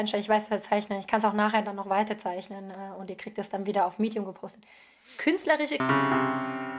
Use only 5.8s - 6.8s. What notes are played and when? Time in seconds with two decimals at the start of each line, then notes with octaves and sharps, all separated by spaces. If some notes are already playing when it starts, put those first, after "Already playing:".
Already playing: C3
5.89 C#3
6.11 C3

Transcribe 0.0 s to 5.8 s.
einsteige, ich weiß, was zeichnen. Ich kann es auch nachher dann noch weiter zeichnen äh, und ihr kriegt es dann wieder auf Medium gepostet. Künstlerische